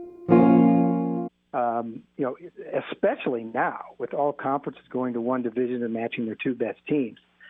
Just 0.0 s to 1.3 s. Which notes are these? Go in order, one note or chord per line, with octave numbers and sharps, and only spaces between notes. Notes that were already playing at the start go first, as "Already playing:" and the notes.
Already playing: F4
F3 A#3 C#4 F4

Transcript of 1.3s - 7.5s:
Um, you know, especially now with all conferences going to one division and matching their two best teams,